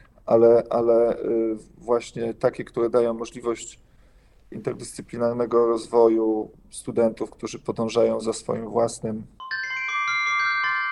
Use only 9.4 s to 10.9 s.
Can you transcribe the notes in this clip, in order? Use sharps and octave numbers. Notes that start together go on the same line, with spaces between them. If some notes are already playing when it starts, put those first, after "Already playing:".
Already playing: C6
G6 A6
C7
C6
D7
D6 C7
F6 C7
D6 C7
G6
F6
G6
C6 A6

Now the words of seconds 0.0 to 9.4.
ale, ale y, właśnie takie, które dają możliwość interdyscyplinarnego rozwoju studentów, którzy podążają za swoim własnym,